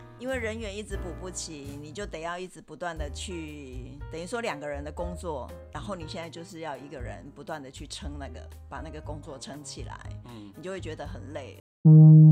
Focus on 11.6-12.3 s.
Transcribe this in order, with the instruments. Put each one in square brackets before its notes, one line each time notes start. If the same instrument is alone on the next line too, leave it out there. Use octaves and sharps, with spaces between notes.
[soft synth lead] D#3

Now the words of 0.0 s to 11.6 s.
因为人员一直补不齐，你就得要一直不断的去，等于说两个人的工作，然后你现在就是要一个人不断的去撑那个，把那个工作撑起来，嗯，你就会觉得很累。